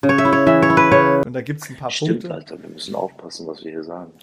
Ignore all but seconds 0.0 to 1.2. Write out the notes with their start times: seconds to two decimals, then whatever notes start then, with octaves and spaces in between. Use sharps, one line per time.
0.03 C#3
0.09 C#5
0.18 E5
0.25 E4
0.33 C#5
0.47 E3 E5
0.62 C#5
0.70 E4
0.77 B4
0.92 C#3 C#5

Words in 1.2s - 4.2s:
Und da gibt es ein paar Stimmt, Punkte. Alter, wir müssen aufpassen, was wir hier sagen.